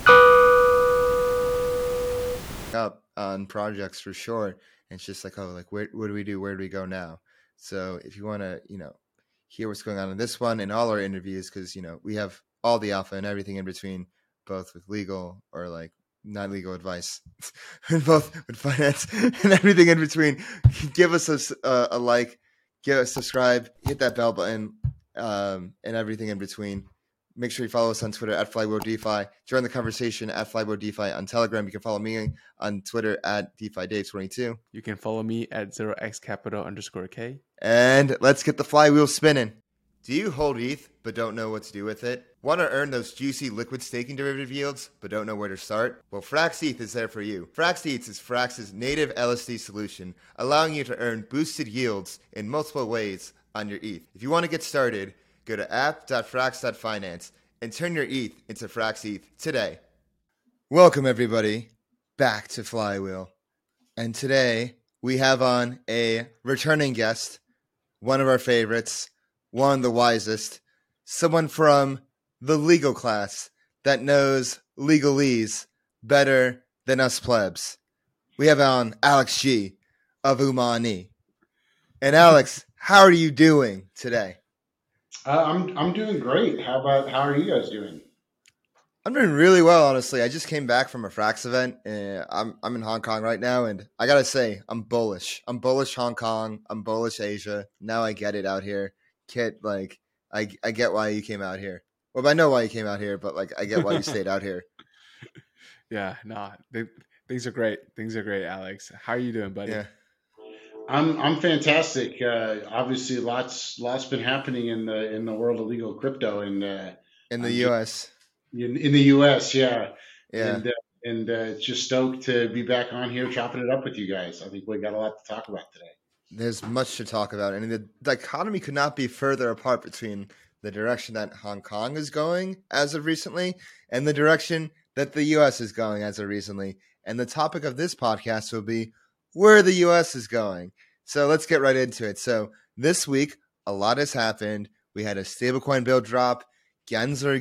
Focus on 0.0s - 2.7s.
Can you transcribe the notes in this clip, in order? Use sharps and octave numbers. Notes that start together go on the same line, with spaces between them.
B4 D6 D#6 F#6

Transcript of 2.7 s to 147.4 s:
up on projects for sure and it's just like oh like where what do we do where do we go now so if you want to you know hear what's going on in this one and all our interviews because you know we have all the alpha and everything in between both with legal or like not legal advice and both with finance and everything in between give us a, uh, a like give us subscribe hit that bell button um, and everything in between Make sure you follow us on Twitter at Flywheel DeFi. Join the conversation at Flywheel DeFi on Telegram. You can follow me on Twitter at DeFi Dave22. You can follow me at 0x kapital underscore K. And let's get the flywheel spinning. Do you hold ETH but don't know what to do with it? Want to earn those juicy liquid staking derivative yields but don't know where to start? Well, Frax ETH is there for you. Frax ETH is Frax's native LSD solution, allowing you to earn boosted yields in multiple ways on your ETH. If you want to get started, go to app.frax.finance and turn your ETH into Frax ETH today. Welcome, everybody, back to Flywheel. And today we have on a returning guest, one of our favorites, one of the wisest, someone from the legal class that knows legalese better than us plebs. We have on Alex G of Umani. And Alex, how are you doing today? Uh, I'm I'm doing great. How about how are you guys doing? I'm doing really well, honestly. I just came back from a Frax event. And I'm I'm in Hong Kong right now, and I gotta say, I'm bullish. I'm bullish Hong Kong. I'm bullish Asia. Now I get it out here. Kiet, like I I get why you came out here. Well, I know why you came out here, but like I get why you stayed out here. Yeah, nah, they, things are great. Things are great, Alex. How are you doing, buddy? Yeah. I'm I'm fantastic. Uh, obviously, lots lots been happening in the in the world of legal crypto and uh, In the I'm U.S. in, in the U.S. Yeah, Yeah. and uh, and uh, just stoked to be back on here chopping it up with you guys. I think we got a lot to talk about today. There's much to talk about, I and the dichotomy could not be further apart between the direction that Hong Kong is going as of recently and the direction that the U.S. is going as of recently. And the topic of this podcast will be where the U.S. is going. So let's get right into it. So this week, a lot has happened. We had a stablecoin bill drop. Gensler